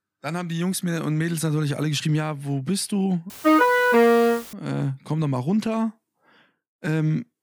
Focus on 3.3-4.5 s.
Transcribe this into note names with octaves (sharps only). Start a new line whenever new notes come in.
D#4
B4
A#3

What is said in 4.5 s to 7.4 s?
Äh, komm doch mal runter ähm,